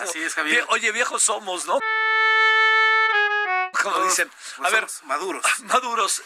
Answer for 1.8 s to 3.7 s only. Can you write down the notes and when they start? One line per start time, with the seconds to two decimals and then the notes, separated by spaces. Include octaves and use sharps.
1.81 A4
3.08 A4
3.13 G#4
3.29 G#4
3.46 F#4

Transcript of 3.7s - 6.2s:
Como dicen. Pues a ver, maduros. Maduros.